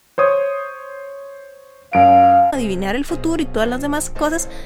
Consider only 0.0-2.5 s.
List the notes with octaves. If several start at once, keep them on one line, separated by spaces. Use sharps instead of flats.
C5 C#5 D#6
F#2 F5 D7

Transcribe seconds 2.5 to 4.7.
adivinar el futuro y todas las demás cosas,